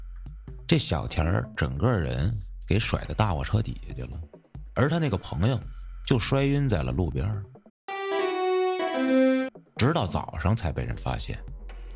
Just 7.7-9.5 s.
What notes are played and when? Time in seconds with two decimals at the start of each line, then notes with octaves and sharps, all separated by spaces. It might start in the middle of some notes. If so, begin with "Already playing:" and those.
7.88 G4
8.12 E4
8.19 F#4
8.79 E4
8.94 C4
9.09 C4